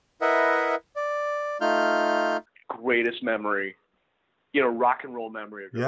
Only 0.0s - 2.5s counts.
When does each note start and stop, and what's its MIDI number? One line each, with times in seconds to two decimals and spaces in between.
0.21 0.75 64
0.21 0.75 70
0.21 0.75 71
0.21 0.75 75
0.21 0.75 76
0.21 0.75 78
0.96 1.58 74
1.61 2.37 57
1.61 2.37 63
1.61 2.37 65
1.61 2.37 89
1.61 2.37 91